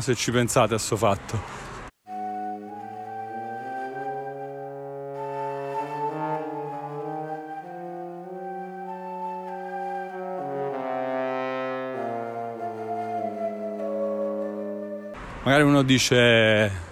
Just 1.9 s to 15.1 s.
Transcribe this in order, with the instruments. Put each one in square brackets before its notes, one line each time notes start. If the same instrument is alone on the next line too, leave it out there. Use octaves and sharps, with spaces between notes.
[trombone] G#2 [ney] F#5
[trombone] A2 [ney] G#5
[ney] G5
F#5
G5
[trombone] A#2
C3
C#3
[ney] A5
[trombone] D3
D#3
[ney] G5
[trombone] D3 [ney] G#5
[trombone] D3
[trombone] D#3 [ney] G5
[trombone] F3 [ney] F#5
[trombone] F#3 [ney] G5
[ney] A5
G5
[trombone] F#3 [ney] F#5
[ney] F5
[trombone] C#3 [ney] F#5
[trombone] C3
[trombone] A#2 [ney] F5
[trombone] A2
[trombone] G#2 [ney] E5
[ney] C#5
D5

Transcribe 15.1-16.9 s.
magari uno dice,